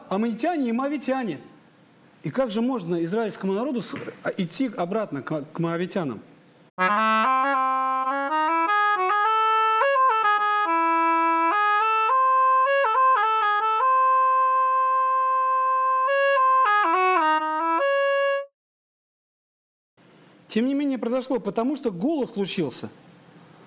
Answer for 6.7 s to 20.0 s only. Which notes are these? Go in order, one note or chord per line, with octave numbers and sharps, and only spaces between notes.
F#3
G#3
A3
C4
C#4
C4
C4
C#4
D#4
E4
G#4
F#4
G#4
A4
C#5
C5
A4
G#4
G#4
E4
G#4
A4
C5
C#5
A4
C5
G#4
A4
G#4
A4
C5
C#5
C5
G#4
E4
F#4
E4
D#4
D#4
E4
C#5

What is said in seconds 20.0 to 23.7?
Тем не менее произошло, потому что голод случился.